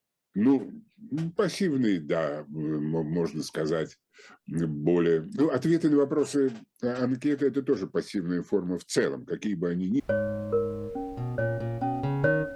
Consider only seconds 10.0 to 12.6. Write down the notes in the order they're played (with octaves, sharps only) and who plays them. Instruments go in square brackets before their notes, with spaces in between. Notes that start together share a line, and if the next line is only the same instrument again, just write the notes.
[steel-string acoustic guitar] G#2 [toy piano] C#5
[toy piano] A#4
C#4
[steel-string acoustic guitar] B2
[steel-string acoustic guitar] A#2 [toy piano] C#5
[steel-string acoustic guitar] A#2
[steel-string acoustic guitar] B2 [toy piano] C#4
[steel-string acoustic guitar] C#3
[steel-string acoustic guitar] D#3 [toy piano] C#5